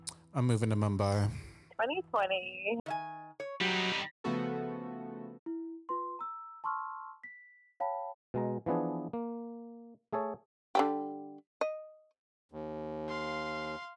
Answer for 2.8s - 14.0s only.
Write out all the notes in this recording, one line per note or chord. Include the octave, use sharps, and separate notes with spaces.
D#3 E5 G#5
C#5
F#3 G3 D#4 G4
C#3 F3 A3 B3 F#4 A4
E4
F4 B4 C6
A#5 E6
A5 C6 C#6 E6 F6
B6
C#5 F5 G5 A5 B5
B2 G#3 A#5
E3 F3 B3 D4 G#4
A#3
A3 G#4 A4 C#5
D3 G3 G4
D#5
D#2
F5 C6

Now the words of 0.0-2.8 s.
I'm moving to Mumbai. 2020